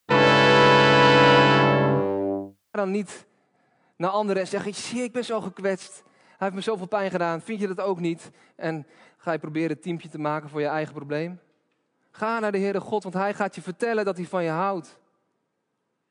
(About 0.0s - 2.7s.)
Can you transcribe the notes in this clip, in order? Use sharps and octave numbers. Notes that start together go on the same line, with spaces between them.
C#2 G2 C#4 E4 A4 B4